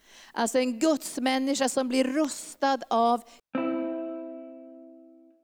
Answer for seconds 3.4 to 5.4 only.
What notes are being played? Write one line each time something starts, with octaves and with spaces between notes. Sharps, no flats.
C4 E4